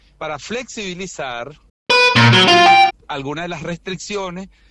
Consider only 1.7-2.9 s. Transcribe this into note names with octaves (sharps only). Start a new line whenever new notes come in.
B4
A#2
F#3
F4
G5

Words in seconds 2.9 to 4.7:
algunas de las restricciones